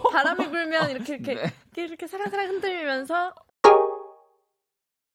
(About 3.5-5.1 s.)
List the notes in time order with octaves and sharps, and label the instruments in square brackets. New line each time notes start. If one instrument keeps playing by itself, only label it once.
[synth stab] G4 G#4 A#4 C#5 D#5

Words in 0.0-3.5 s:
바람이 불면 이렇게 이렇게 네. 이렇게, 이렇게 사랑사랑 흔들면서